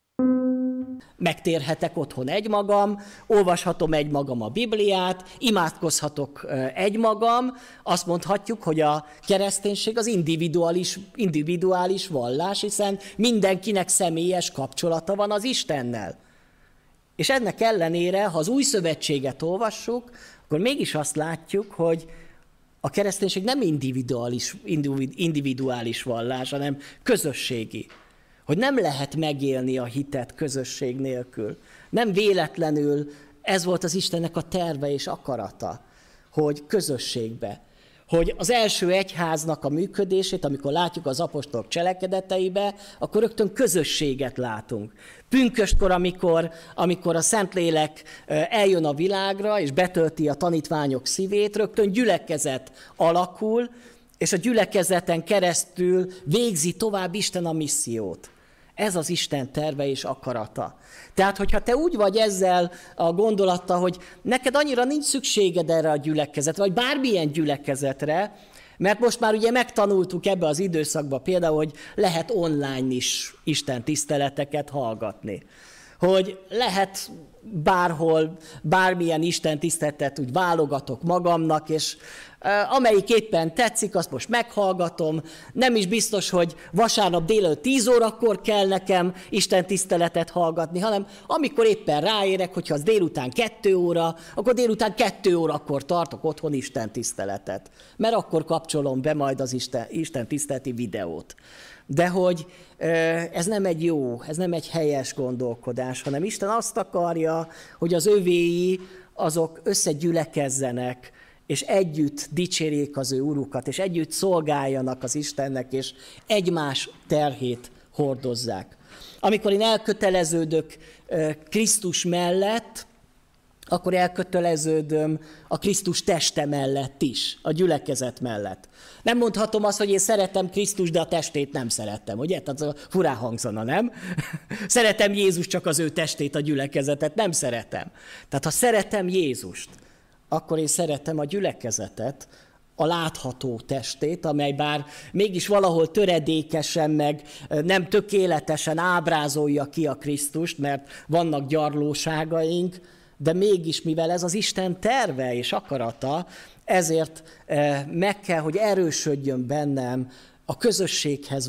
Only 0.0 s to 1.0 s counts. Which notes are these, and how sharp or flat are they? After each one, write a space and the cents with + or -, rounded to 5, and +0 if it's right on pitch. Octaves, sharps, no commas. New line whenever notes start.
C4 -40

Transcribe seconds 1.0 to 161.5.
megtérhetek otthon egymagam, olvashatom egymagam a Bibliát, imádkozhatok egymagam, azt mondhatjuk, hogy a kereszténység az individuális, individuális vallás, hiszen mindenkinek személyes kapcsolata van az Istennel. És ennek ellenére, ha az új szövetséget olvassuk, akkor mégis azt látjuk, hogy a kereszténység nem individuális, individuális vallás, hanem közösségi. Hogy nem lehet megélni a hitet közösség nélkül. Nem véletlenül ez volt az Istennek a terve és akarata, hogy közösségbe. Hogy az első egyháznak a működését, amikor látjuk az apostolok cselekedeteibe, akkor rögtön közösséget látunk. Pünköstkor, amikor, amikor a Szentlélek eljön a világra, és betölti a tanítványok szívét, rögtön gyülekezet alakul, és a gyülekezeten keresztül végzi tovább Isten a missziót. Ez az Isten terve és akarata. Tehát, hogyha te úgy vagy ezzel a gondolattal, hogy neked annyira nincs szükséged erre a gyülekezetre, vagy bármilyen gyülekezetre, mert most már ugye megtanultuk ebbe az időszakban például, hogy lehet online is Isten tiszteleteket hallgatni. Hogy lehet bárhol, bármilyen Isten tiszteletet úgy válogatok magamnak, és amelyik éppen tetszik, azt most meghallgatom. Nem is biztos, hogy vasárnap délelőtt 10 órakor kell nekem Isten tiszteletet hallgatni, hanem amikor éppen ráérek, hogyha az délután 2 óra, akkor délután 2 órakor tartok otthon Isten tiszteletet. Mert akkor kapcsolom be majd az Isten, Isten tiszteleti videót. De hogy ez nem egy jó, ez nem egy helyes gondolkodás, hanem Isten azt akarja, hogy az övéi azok összegyülekezzenek, és együtt dicsérjék az ő urukat, és együtt szolgáljanak az Istennek, és egymás terhét hordozzák. Amikor én elköteleződök Krisztus mellett, akkor elköteleződöm a Krisztus teste mellett is, a gyülekezet mellett. Nem mondhatom azt, hogy én szeretem Krisztus, de a testét nem szeretem, ugye? Tehát furán hangzana, nem? szeretem Jézus, csak az ő testét, a gyülekezetet nem szeretem. Tehát ha szeretem Jézust, akkor én szeretem a gyülekezetet, a látható testét, amely bár mégis valahol töredékesen, meg nem tökéletesen ábrázolja ki a Krisztust, mert vannak gyarlóságaink, de mégis, mivel ez az Isten terve és akarata, ezért meg kell, hogy erősödjön bennem a közösséghez